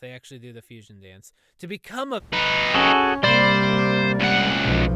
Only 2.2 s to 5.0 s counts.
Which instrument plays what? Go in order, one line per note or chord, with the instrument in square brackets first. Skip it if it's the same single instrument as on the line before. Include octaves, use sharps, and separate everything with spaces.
[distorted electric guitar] D#4 B4
[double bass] C#4 [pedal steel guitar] F#4 G#4 A4
[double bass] C3 A#3 [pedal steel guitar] G3 D5 B5 [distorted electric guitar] C5
[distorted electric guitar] C#2 F#5
[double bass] B1 F3